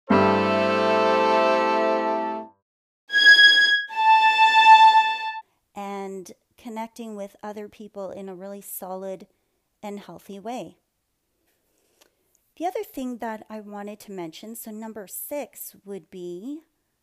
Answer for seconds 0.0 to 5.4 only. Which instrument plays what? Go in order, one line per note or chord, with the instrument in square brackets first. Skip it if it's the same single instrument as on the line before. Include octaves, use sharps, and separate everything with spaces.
[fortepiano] G2 [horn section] A3 G4 A4 [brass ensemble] C4 E4 A5 [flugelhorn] C5
[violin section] G#6
A5